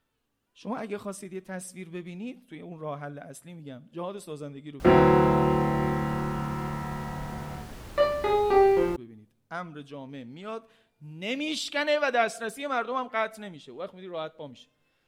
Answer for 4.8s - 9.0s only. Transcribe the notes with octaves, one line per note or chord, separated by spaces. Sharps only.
D2 E3 F#3 C4
D5
G#4
G4
F3